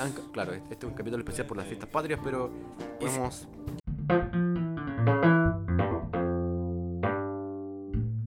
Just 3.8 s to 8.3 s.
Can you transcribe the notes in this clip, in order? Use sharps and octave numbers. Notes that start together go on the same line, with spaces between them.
D3
D3
F3
G3
F3
E3
D3
C#3
A#2
C#3
E3
G2
F2
G2
E2
E2
F2
G2
A2